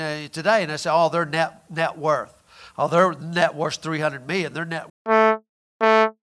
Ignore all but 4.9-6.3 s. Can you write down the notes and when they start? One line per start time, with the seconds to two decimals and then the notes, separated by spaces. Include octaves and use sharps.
5.09 A3
5.82 A3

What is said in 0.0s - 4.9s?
uh, today and I said, oh, their net, net worth. Oh, their net worth 300 million. Their net